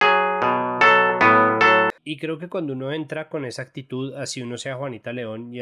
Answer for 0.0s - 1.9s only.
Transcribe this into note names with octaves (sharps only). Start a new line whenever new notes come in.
F#3 G#4
B2
F#3 A4
A2 B3
F#3 A4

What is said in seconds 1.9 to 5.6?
Y creo que cuando uno entra con esa actitud, así uno sea Juanita León y